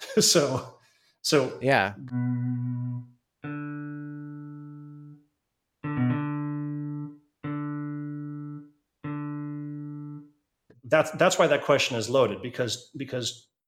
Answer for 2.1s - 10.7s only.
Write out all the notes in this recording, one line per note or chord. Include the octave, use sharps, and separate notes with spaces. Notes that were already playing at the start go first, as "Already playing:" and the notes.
Already playing: B2
D3
D3
B2
D3
D3
D3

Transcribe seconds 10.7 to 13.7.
that's that's why that question is loaded because because